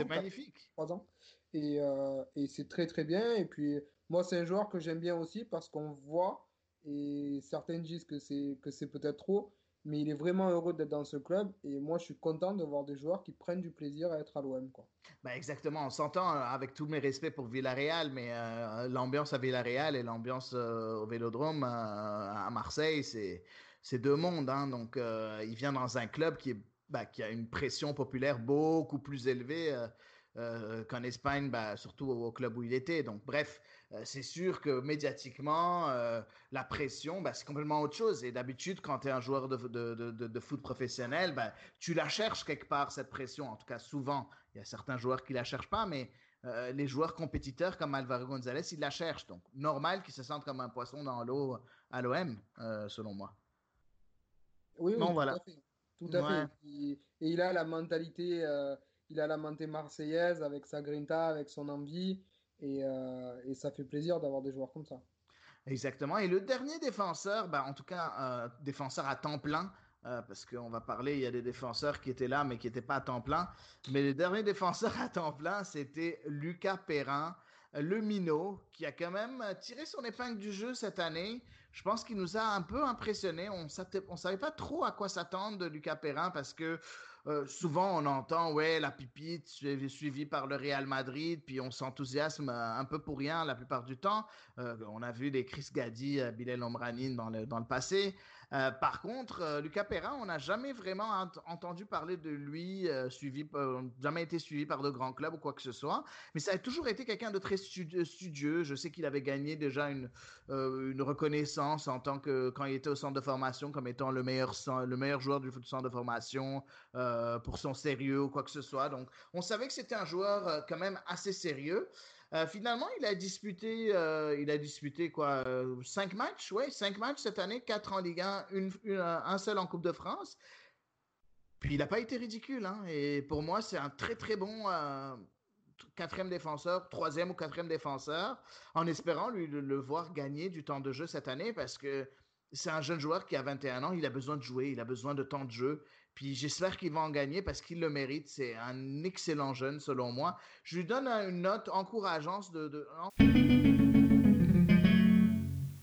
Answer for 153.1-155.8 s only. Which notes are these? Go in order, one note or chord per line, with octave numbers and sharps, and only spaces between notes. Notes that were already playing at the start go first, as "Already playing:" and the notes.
F#2 C#3 A3 C#4
B3 D4
B3 D4
A3 C#4
A3 C#4
A3 C#4
A3 C#4
G#3 B3
F3
F#3
F3
F3 G#3
F#3 A3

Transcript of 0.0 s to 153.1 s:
C'est magnifique. trois ans. Et, euh, et c'est très très bien. Et puis moi, c'est un joueur que j'aime bien aussi parce qu'on voit, et certains disent que c'est que c'est peut-être trop, mais il est vraiment heureux d'être dans ce club. Et moi, je suis content de voir des joueurs qui prennent du plaisir à être à l'OM. Ben exactement, on s'entend euh, avec tous mes respects pour Villarreal, mais euh, l'ambiance à Villarreal et l'ambiance euh, au Vélodrome euh, à Marseille, c'est deux mondes. Hein, donc, il vient dans un club qui, est, ben, qui a une pression populaire beaucoup plus élevée euh, qu'en Espagne, ben, surtout au, au club où il était. Donc, bref, euh, c'est sûr que médiatiquement, euh, la pression, ben, c'est complètement autre chose. Et d'habitude, quand tu es un joueur de, de, de, de, de foot professionnel, ben, tu la cherches quelque part, cette pression. En tout cas, souvent. Il y a certains joueurs qui la cherchent pas, mais euh, les joueurs compétiteurs comme Alvaro Gonzalez, ils la cherchent. Donc, normal qu'ils se sentent comme un poisson dans l'eau à l'OM, euh, selon moi. Oui, oui, tout voilà. à fait. Tout à Ouais. fait. Il- et il a la mentalité, euh, il a la mentalité marseillaise avec sa grinta, avec son envie. Et, euh, et ça fait plaisir d'avoir des joueurs comme ça. Exactement. Et le dernier défenseur, ben, en tout cas, euh, défenseur à temps plein, euh, parce qu'on va parler, il y a des défenseurs qui étaient là, mais qui n'étaient pas à temps plein. Mais le dernier défenseur à temps plein, c'était Lucas Perrin, le minot, qui a quand même tiré son épingle du jeu cette année. Je pense qu'il nous a un peu impressionné. On ne savait pas trop à quoi s'attendre de Lucas Perrin parce que euh, souvent on entend ouais la pipite suivie suivi par le Real Madrid, puis on s'enthousiasme euh, un peu pour rien la plupart du temps. Euh, on a vu des Chris Gadi, Bilal Omranin dans le, dans le passé. Par contre, Lucas Perrin, on n'a jamais vraiment ent entendu parler de lui, suivi, jamais été suivi par de grands clubs ou quoi que ce soit. Mais ça a toujours été quelqu'un de très studi studieux. Je sais qu'il avait gagné déjà une, une reconnaissance en tant que quand il était au centre de formation comme étant le meilleur, le meilleur joueur du centre de formation euh, pour son sérieux ou quoi que ce soit. Donc, on savait que c'était un joueur euh, quand même assez sérieux. Euh, finalement, il a disputé, il a disputé quoi, cinq matchs, ouais, cinq matchs cette année, quatre en Ligue 1, une, un seul en Coupe de France. Puis il n'a pas été ridicule, hein, et pour moi, c'est un très très bon quatrième défenseur, troisième ou quatrième défenseur, en espérant lui le, voir gagner du temps de jeu cette année parce que c'est un jeune joueur qui a 21 ans, il a besoin de jouer, il a besoin de temps de jeu. Puis j'espère qu'il va en gagner parce qu'il le mérite. C'est un excellent jeune selon moi. Je lui donne une note encourageante de, de,